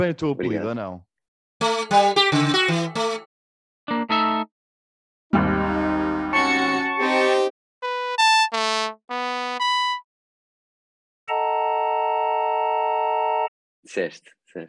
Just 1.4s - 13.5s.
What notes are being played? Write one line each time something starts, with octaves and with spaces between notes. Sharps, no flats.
A3
G3
G4
C#3
F#4
E3
A3
A#3 D4
A3 D#4 A4 E5
G#1 D#2 G3 D#4
C#4 F#4 A5 C#6 C#7
C4 D#4 G4
B4
A5
A3
B3
B5
A4 D#5 F#5 A5 A#5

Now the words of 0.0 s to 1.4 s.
bem o teu apelido Obrigado. ou não?